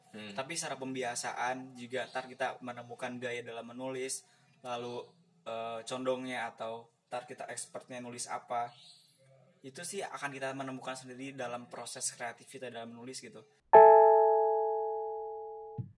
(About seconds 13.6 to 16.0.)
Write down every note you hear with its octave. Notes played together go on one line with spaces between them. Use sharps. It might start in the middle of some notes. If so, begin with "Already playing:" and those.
A4 E5 G#5 A5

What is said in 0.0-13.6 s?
Hmm. tapi secara pembiasaan juga ntar kita menemukan gaya dalam menulis lalu eh, condongnya atau ntar kita expertnya nulis apa. Itu sih akan kita menemukan sendiri dalam proses kreatif kita dalam menulis gitu.